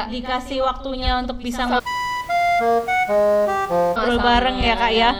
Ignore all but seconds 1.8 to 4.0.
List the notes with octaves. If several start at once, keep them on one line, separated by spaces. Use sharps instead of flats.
B5
F5
A#3
F#5
G#3
G4
F3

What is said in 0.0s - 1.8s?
dikasih waktunya untuk bisa Sama-sama.